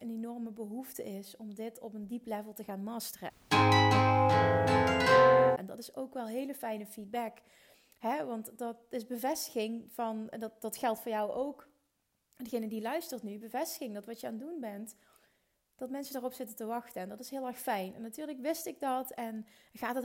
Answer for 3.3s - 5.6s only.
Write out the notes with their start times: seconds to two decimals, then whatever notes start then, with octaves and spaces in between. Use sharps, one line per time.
3.51 G#2 G#3 C4 G#5
3.72 B5
3.91 G#2 G#3 C4
4.29 F2 E3 G#3
4.67 F2 E3 G#3 A5
4.87 F5
5.00 B4
5.06 F2 C3 F3 B3 C5